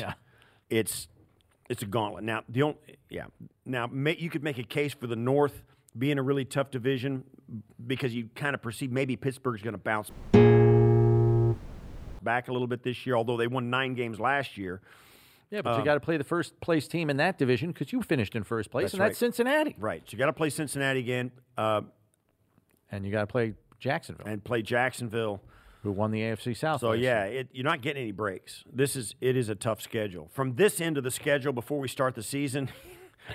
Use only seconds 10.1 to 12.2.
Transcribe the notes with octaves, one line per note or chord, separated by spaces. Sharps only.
A#2 G#4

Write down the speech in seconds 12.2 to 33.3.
back a little bit this year, although they won nine games last year. Yeah, but you got to play the first place team in that division because you finished in first place, That's and that's. Cincinnati. Right. So you got to play Cincinnati again uh, And you got to play Jacksonville. and play Jacksonville. who won the AFC South. So last yeah, it, you're not getting any breaks. This is it is a tough schedule. From this end of the schedule, before we start the season,